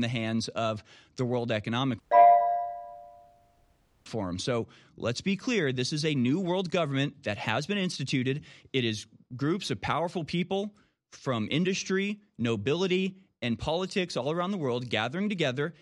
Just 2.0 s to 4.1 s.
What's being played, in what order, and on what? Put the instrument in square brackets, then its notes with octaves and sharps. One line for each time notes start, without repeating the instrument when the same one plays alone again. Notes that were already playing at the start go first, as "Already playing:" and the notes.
[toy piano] D5 F5 B5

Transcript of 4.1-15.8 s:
Forum. So let's be clear this is a new world government that has been instituted. It is groups of powerful people from industry, nobility, and politics all around the world gathering together,